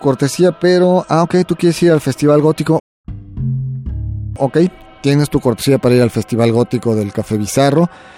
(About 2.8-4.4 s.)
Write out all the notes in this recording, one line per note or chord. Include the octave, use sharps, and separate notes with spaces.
G2
C3 A3
C#2 G#2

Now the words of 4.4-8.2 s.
ok, tienes tu cortesía para ir al Festival Gótico del Café Bizarro.